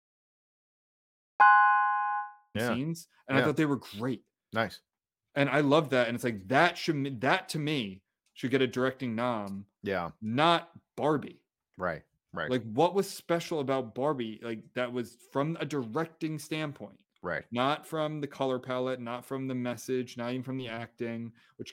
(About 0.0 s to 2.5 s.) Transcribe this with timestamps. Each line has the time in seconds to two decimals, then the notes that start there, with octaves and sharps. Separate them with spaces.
1.40 G#5 C6 F#6